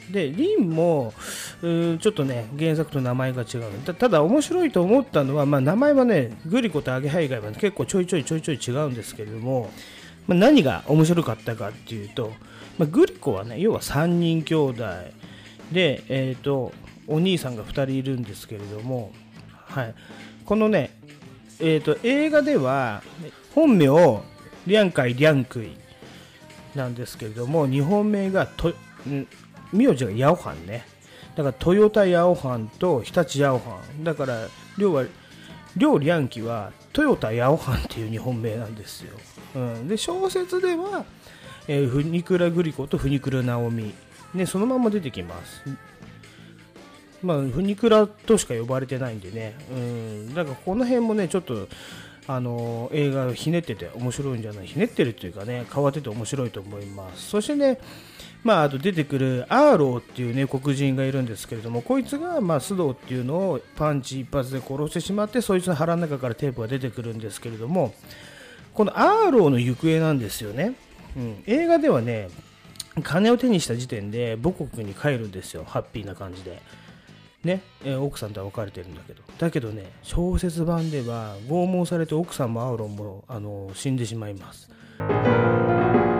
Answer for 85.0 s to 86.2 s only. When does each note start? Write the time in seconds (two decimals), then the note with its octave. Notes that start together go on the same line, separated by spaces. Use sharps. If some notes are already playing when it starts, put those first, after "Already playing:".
Already playing: G#1
85.09 A#1 G#4
85.25 A#2 B4
85.32 A#4
85.44 F3
85.60 A#1
85.68 F4
85.78 A#1 F#4
85.94 A#2 G#4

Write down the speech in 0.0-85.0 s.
で、リンも、うーちょっとね、原作と名前が違うた。ただ、面白いと思ったのは、まあ、名前はね、グリコとアゲハ以外は結構ちょいちょいちょいちょい違うんですけれども、まあ、何が面白かったかっていうと、まあ、グリコはね、要は3人兄弟。で、えっ、と、お兄さんが2人いるんですけれども、はい、このね、えっ、と、映画では、本名、リャンカイ・リャンクイなんですけれども、日本名がと、ん名字がヤオハンね。だからトヨタヤオハンと日立ヤオハン。だから、両は、両リャンキはトヨタヤオハンっていう日本名なんですよ。うん、で、小説では、えーフニクラグリコとフニクラナオミ。ね、そのまま出てきます。まあ、フニクラとしか呼ばれてないんでね。うん、だからこの辺もね、ちょっと、あの映画をひねってて面白いんじゃない？ひねってるっていうかね変わってて面白いと思います。そしてねまああと出てくるアーローっていうね黒人がいるんですけれどもこいつがまあ須藤っていうのをパンチ一発で殺してしまってそいつの腹の中からテープが出てくるんですけれどもこのアーローの行方なんですよね、うん、映画ではね金を手にした時点で母国に帰るんですよ。ハッピーな感じで。ね、え奥さんとは別れてるんだけど。だけどね、小説版では拷問されて奥さんもアウロンも、あの死んでしまいます。